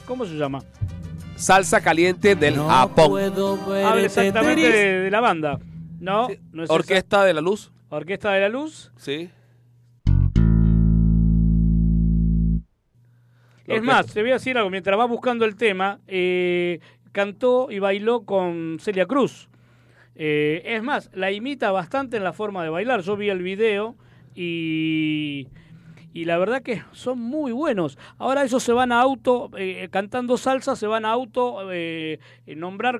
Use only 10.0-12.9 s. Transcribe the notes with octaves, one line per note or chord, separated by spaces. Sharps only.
F#1
A1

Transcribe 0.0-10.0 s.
¿Cómo se llama? Salsa caliente del Japón. puedo Habla exactamente de, de la banda. No, no es esa. Orquesta de la Luz. Orquesta de la Luz. Sí.